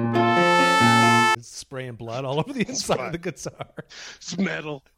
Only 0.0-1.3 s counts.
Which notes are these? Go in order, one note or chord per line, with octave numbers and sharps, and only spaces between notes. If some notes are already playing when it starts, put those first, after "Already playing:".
Already playing: A#2
F4 A4
F3
C#4
A#2
F4